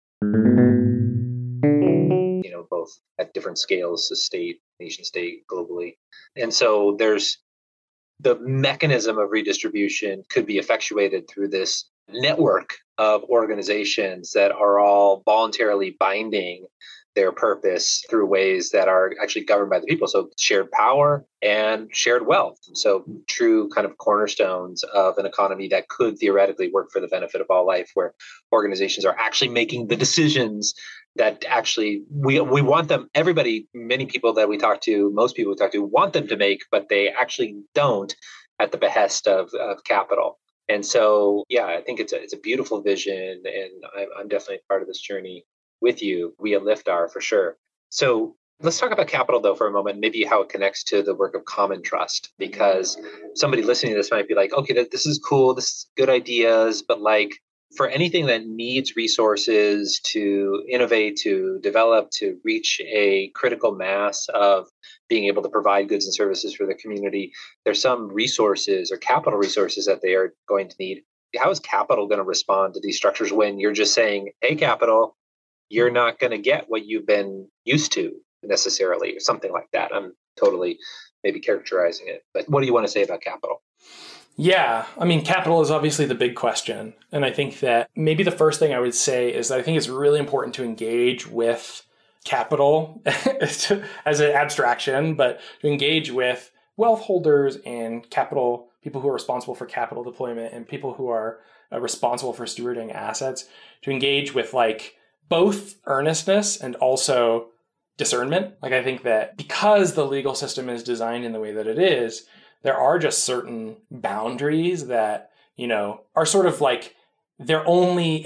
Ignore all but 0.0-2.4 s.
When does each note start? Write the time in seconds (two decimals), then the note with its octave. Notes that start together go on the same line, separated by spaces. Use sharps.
0.22 G#2
0.34 A2
0.45 B2
0.58 B2
0.70 B2
1.63 D3
1.82 F#3
1.87 E3
2.11 F#3